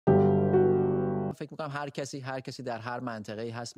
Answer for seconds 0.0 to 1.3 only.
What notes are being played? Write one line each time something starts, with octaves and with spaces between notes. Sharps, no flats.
G1 G2 D3 F#3 G4
F#4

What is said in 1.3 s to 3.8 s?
فکر می‌کنم هر کسی هر کسی در هر منطقه هست